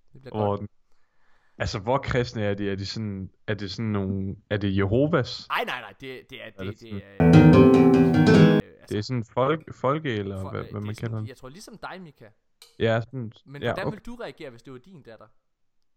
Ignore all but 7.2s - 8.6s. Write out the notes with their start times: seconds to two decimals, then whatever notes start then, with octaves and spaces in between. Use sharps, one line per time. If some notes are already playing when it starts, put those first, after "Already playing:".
Already playing: E2 A3
7.33 D#3
7.53 C3
7.74 E2
7.94 E2
8.14 D#3
8.27 A3
8.34 E3 G#3